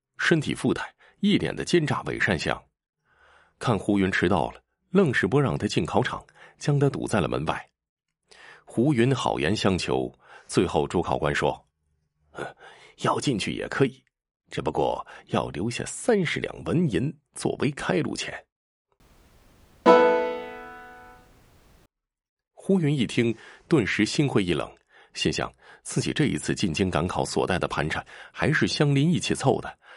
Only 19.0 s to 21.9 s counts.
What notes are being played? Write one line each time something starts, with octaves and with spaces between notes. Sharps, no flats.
B3 E4 A4 B4 E5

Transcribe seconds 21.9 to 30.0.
胡云一听，顿时心灰意冷，心想自己这一次进京赶考所带的盘缠，还是乡邻一起凑的。